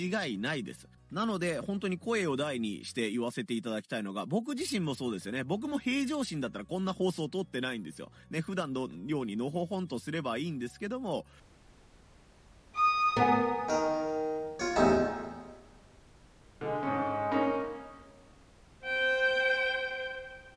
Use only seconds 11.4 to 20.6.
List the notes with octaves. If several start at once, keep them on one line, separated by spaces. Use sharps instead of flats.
D#6
B3 A#4 F#5 G#5
D#3 A#4
F4 C#5
A1 E2 C4 D#4 E5
D3 G#3
G#2 C#4
A#3 C#4 D#4
C5 G5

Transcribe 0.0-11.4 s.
違いないです。なので、本当に声を大にして言わせていただきたいのが、僕自身もそうですよね。僕も平常心だったらこんな放送を撮ってないんですよ。ね、普段のようにのほほんとすればいいんですけども、